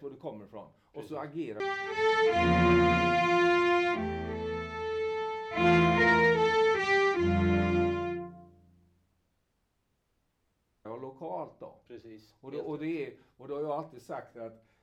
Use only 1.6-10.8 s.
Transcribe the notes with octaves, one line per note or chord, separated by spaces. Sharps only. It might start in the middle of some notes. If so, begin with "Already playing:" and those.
Already playing: G4
A4
E2 C#3 F3 A#3 F4
E2 E3 A3 G4
A4
E2 E3 A3 F4
A#4
A4
G4
F2 D3 G3 F4